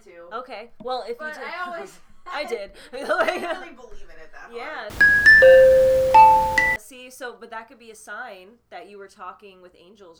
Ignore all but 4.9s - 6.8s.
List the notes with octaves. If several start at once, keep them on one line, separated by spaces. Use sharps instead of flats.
G#6
A6
C5
A5
B6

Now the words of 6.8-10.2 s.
See, so but that could be a sign that you were talking with angels